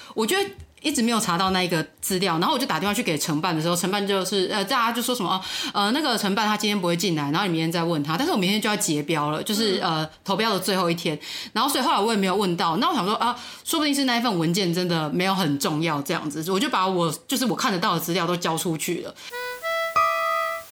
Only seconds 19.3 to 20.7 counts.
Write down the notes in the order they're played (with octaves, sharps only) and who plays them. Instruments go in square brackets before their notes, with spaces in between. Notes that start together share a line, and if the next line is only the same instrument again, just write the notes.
[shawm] B4
E5
[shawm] E5 [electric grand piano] D6 D#6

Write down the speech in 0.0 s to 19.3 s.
我觉得。一直没有查到那一个资料，然后我就打电话去给承办的时候，承办就是呃，大家就说什么哦，呃，那个承办他今天不会进来，然后你明天再问他，但是我明天就要结标了，就是呃投标的最后一天，然后所以后来我也没有问到，那我想说啊，说不定是那一份文件真的没有很重要这样子，我就把我就是我看得到的资料都交出去了，